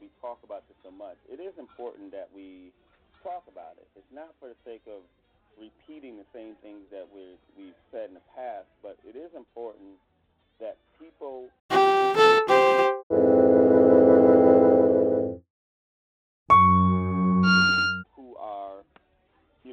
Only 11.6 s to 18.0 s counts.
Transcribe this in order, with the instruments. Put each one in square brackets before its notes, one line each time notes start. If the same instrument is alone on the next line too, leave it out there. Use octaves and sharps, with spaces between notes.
[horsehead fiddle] G4
A4
G4 C5
[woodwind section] F2 G#2 E3 C4
[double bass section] F#2 [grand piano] C#6
[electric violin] F6